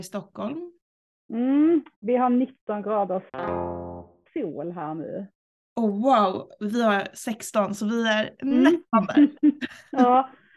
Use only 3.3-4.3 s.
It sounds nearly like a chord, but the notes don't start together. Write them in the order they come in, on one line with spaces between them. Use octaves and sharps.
C3 F3 G#3 F2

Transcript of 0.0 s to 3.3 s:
i Stockholm. Mm, vi har 19 grader